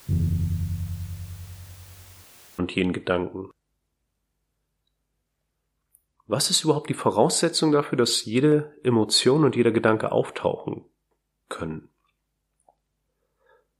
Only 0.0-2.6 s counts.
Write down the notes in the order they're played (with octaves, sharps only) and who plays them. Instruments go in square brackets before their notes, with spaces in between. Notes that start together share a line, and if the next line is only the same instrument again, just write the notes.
[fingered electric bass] F#1 E2